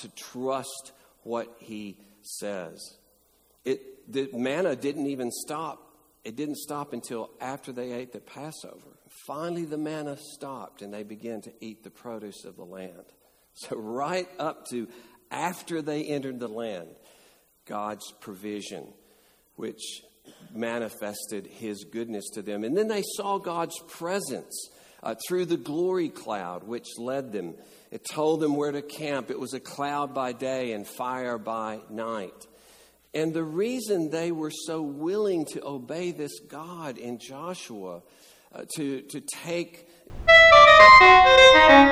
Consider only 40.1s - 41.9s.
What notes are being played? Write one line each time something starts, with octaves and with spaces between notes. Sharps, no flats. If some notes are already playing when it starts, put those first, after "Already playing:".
E5
D5
D#5
C6
F#4
C5
C5
D#4
C#4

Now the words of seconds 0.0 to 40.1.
to trust what He says. It, the manna didn't even stop. It didn't stop until after they ate the Passover. Finally, the manna stopped and they began to eat the produce of the land. So, right up to after they entered the land, God's provision, which manifested his goodness to them. And then they saw God's presence uh, through the glory cloud, which led them. It told them where to camp. It was a cloud by day and fire by night. And the reason they were so willing to obey this God in Joshua uh, to, to take